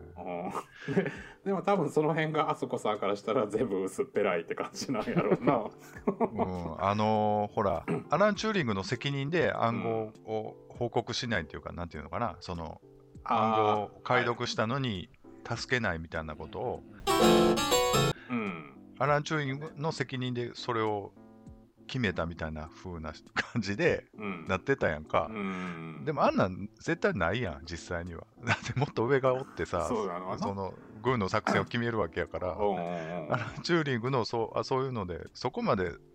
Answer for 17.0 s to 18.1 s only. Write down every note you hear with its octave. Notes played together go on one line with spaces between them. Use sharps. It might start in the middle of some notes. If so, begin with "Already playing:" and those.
E4 F#4 G4
A1 F2 D3 F3 A3 G#5
C#4 D4
F#4 B4 C#5 F#5
A1 C#3 A4 D#6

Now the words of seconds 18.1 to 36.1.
うん。アラン・チューリングの責任でそれを決めたみたいな風な感じでうん。なってたやんか。うん。でもあんなん絶対ないやん、実際には。だってもっと上がおってさ、その軍の作戦を決めるわけやから、アラン・チューリングのそうあそういうので、そこまで